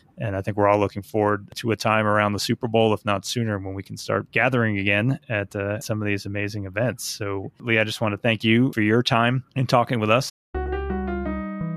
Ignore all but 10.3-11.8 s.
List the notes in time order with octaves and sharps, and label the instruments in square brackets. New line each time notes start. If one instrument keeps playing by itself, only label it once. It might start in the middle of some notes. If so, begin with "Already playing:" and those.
[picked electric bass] C#2 [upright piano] F#4
[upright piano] F#4
G4
[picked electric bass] G3 [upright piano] F#4
[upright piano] F4
[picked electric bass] G3 [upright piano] D#4
[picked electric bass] E3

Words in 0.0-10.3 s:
and I think we're all looking forward to a time around the Super Bowl, if not sooner, when we can start gathering again at uh, some of these amazing events. So, Leigh, I just want to thank you for your time in talking with us